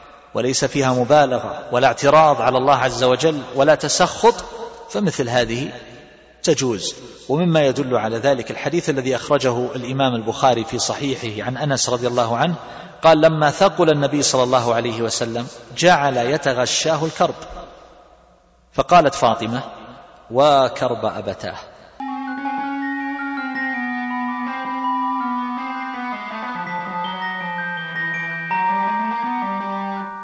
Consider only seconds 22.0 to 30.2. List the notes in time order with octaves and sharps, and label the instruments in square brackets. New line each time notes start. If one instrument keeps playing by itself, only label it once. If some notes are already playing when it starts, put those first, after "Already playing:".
Already playing: [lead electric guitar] C4 [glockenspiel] G#5
[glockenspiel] C#6
F#6
[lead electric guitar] C#4
[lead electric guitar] C4 [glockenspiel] G#5
[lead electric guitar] C#4
[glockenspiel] F6
A#6
D7
F6
[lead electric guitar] C4 [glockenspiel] F6
[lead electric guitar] C4 [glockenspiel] A#6
[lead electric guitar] B3 [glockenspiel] D7
[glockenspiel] F6
B5
D6
[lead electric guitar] C4 [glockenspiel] F6
[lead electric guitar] C4 [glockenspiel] B5
[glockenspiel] B5
D6
[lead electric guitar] B3 [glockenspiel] F6
[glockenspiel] B5
[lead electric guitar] C4 [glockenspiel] D#6
[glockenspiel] F#6
[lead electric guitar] B3 [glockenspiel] B6
[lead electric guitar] G#3 [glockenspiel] D#6
[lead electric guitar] A3 [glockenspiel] D#6
[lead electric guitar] B3
[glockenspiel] F#6
[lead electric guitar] F3
[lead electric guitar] F3 [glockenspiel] B6
[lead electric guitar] F3
[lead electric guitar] F#3 [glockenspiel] D#6
[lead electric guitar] F3
[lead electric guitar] F#3 [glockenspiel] G7
[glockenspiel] A#6
[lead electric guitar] F3 [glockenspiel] D7
[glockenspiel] G6
[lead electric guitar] E3 [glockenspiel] G7
[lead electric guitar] E3 [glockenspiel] A#6
[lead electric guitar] E3 [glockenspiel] D7
[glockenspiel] G6
[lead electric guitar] F#3 [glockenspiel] A#5
[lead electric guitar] G3 [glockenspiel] D6
[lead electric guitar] G#3 [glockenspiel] G6
[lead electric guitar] A3
[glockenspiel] A#5
[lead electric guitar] A#3
[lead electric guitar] B3 [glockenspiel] A#5
[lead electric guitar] G3 [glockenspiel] D6
[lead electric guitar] G3 [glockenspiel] G6
[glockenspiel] A#5
F#6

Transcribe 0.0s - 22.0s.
وليس فيها مبالغة ولا اعتراض على الله عز وجل ولا تسخط فمثل هذه تجوز. ومما يدل على ذلك الحديث الذي أخرجه الإمام البخاري في صحيحه عن أنس رضي الله عنه قال لما ثقل النبي صلى الله عليه وسلم جعل يتغشاه الكرب. فقالت فاطمة وكرب أبتاه.